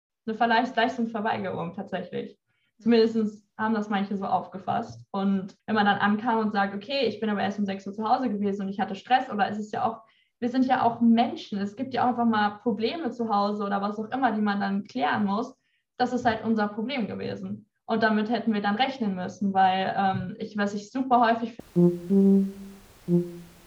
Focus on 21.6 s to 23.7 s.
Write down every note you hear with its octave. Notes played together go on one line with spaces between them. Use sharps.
F3
G3
F3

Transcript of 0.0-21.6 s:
Eine Leistungsverweigerung tatsächlich. Zumindest haben das manche so aufgefasst. Und wenn man dann ankam und sagt, okay, ich bin aber erst um 6 Uhr zu Hause gewesen und ich hatte Stress, oder es ist ja auch, wir sind ja auch Menschen. Es gibt ja auch einfach mal Probleme zu Hause oder was auch immer, die man dann klären muss. Das ist halt unser Problem gewesen. Und damit hätten wir dann rechnen müssen, weil ähm, ich, was ich super häufig für